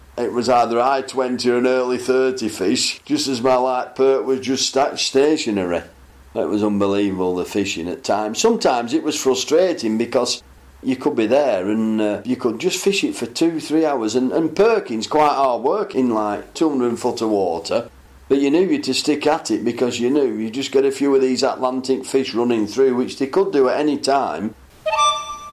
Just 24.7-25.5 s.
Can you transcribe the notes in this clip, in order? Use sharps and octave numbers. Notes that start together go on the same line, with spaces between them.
D#5
A5
D6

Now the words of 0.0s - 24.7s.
It was either high 20 or an early 30 fish, just as my light perch was just stationary. It was unbelievable the fishing at times. Sometimes it was frustrating because you could be there and uh, you could just fish it for two, three hours. And, and Perkins quite hard work in like 200 foot of water. But you knew you to stick at it because you knew you just get a few of these Atlantic fish running through, which they could do at any time.